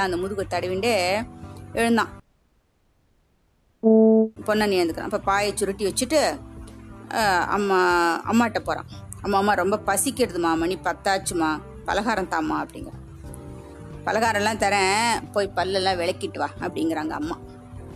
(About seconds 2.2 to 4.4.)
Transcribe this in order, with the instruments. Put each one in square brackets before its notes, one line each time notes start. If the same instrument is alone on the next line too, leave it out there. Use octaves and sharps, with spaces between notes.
[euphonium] A3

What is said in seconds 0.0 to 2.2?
அந்த முதுகை தடவிண்டே எழுந்தான்.